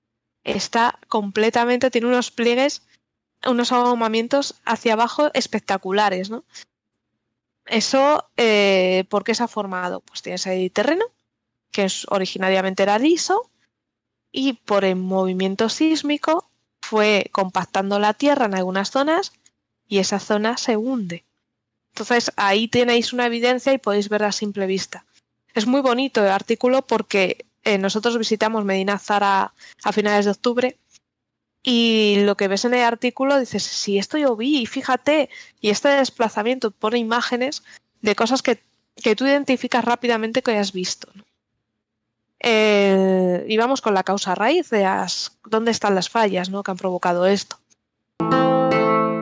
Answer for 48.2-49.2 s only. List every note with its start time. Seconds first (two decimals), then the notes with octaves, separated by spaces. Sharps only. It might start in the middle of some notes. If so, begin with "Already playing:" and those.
Already playing: E3 A3
48.31 C4
48.71 A3